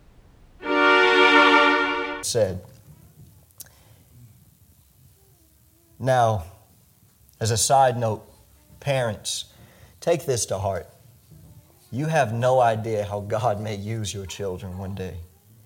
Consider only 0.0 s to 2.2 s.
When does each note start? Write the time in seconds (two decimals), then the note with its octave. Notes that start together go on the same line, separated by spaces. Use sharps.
0.64 D4 F#4 A#4